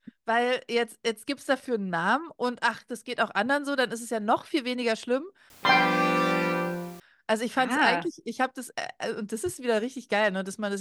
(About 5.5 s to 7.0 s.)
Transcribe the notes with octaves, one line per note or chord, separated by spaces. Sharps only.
F3 G3 B3 D4 G4 G5 C6